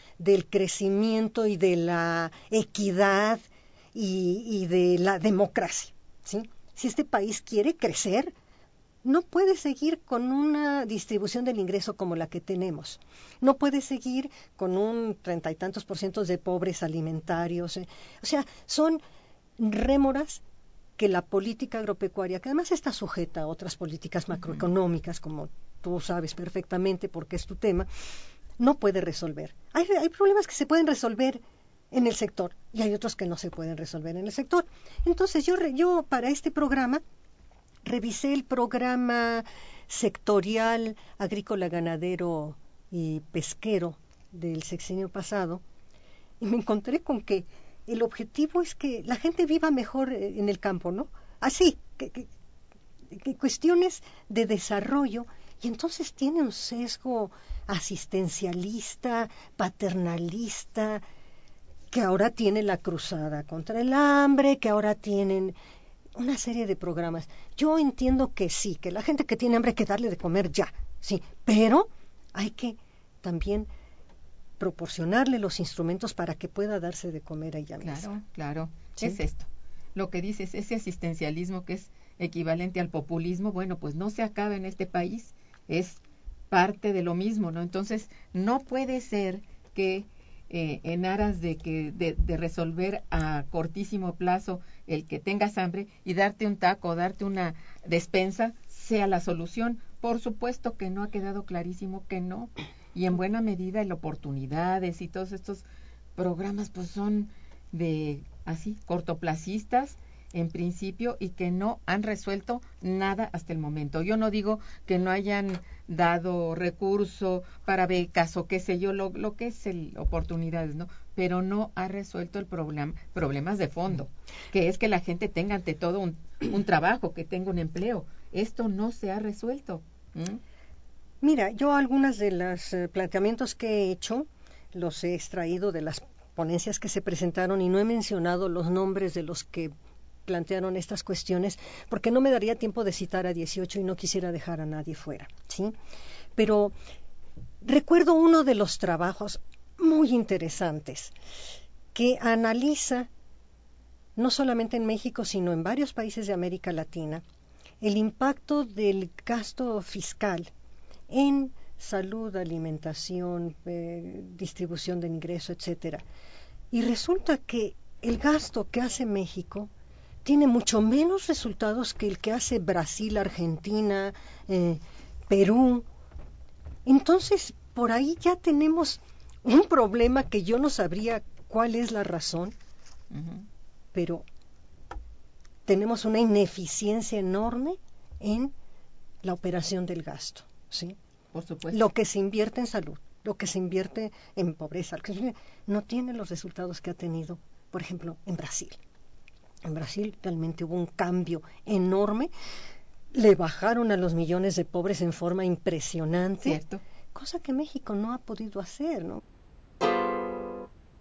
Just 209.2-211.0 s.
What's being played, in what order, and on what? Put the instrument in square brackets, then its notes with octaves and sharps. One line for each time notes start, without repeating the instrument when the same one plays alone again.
[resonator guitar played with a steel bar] G3 B3 F4 G#4 A4 C5